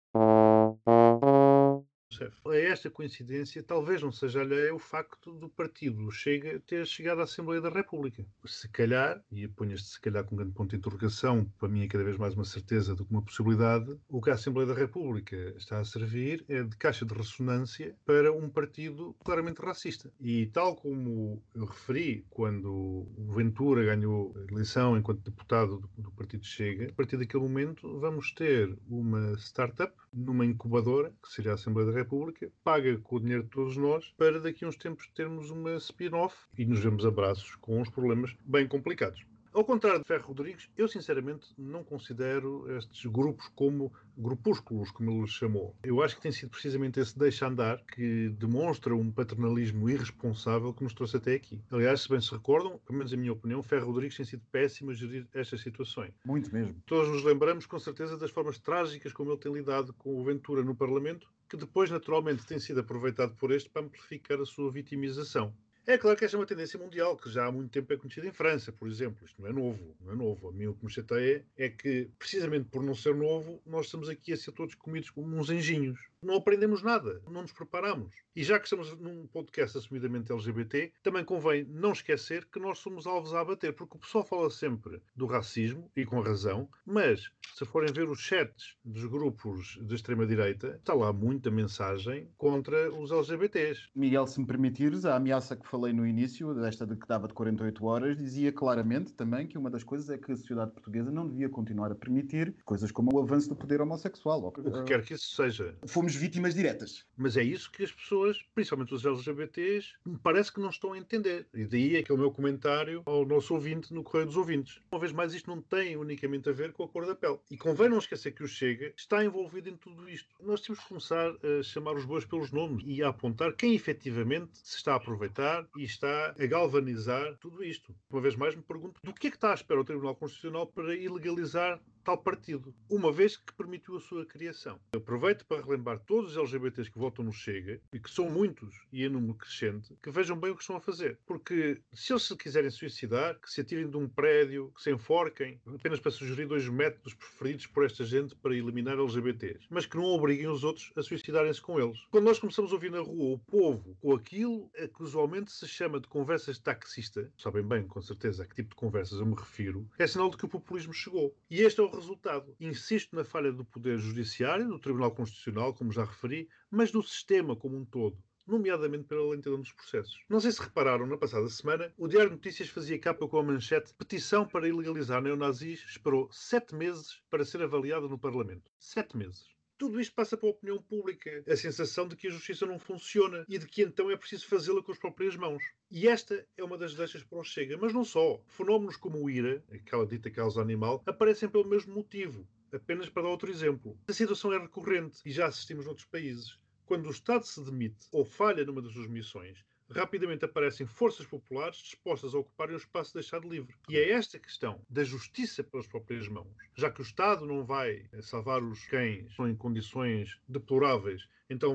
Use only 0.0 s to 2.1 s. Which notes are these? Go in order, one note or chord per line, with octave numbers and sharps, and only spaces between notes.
A2
A#2
C#3